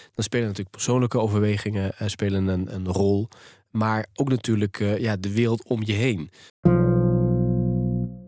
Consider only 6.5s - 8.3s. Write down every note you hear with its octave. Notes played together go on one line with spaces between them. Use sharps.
B1 F3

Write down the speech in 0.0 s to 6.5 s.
Dan spelen natuurlijk persoonlijke overwegingen uh, spelen een, een rol. Maar ook natuurlijk uh, ja, de wereld om je heen.